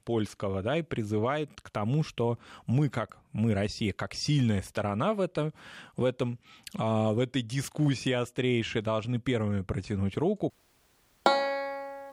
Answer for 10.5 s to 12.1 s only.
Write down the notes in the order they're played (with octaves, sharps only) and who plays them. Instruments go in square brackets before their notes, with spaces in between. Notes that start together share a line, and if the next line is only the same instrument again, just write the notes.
[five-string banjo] C#4